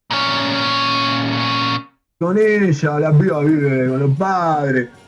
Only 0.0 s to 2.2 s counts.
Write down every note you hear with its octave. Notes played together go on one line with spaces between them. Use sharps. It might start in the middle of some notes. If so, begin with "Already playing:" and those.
A#2 C#4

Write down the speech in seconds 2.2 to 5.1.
con ella, la piba vive con los padres,